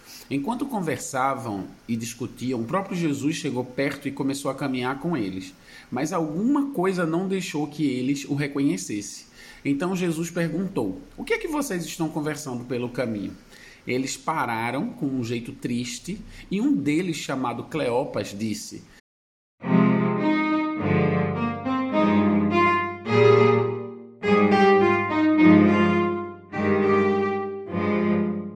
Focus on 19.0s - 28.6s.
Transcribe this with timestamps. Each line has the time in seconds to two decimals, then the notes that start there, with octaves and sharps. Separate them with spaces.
19.62 C3 F3 G#3
20.20 D#4
20.77 G2 D3 F3 G#3
21.36 A#3
21.64 C4
21.92 G2 F3 G#3 D#4
22.51 F4
23.08 A#2 G3 G#4
24.23 G#2 G3 G#4
24.52 G4
24.81 F4
25.10 D#4
25.38 G2 F3 G#3 D#4
25.67 F4
26.53 G2 D#3 G#3 G4
26.82 G4
27.68 G2 F3 G#3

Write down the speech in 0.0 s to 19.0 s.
Enquanto conversavam e discutiam, o próprio Jesus chegou perto e começou a caminhar com eles. Mas alguma coisa não deixou que eles o reconhecessem. Então Jesus perguntou: O que é que vocês estão conversando pelo caminho? Eles pararam com um jeito triste e um deles, chamado Cleopas, disse: